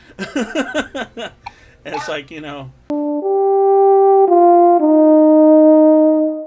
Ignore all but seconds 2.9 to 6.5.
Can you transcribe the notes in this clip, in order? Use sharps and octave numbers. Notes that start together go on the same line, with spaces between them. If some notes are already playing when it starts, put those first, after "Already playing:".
Already playing: D4
G4
F4
D#4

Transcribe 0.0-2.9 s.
and it's like you know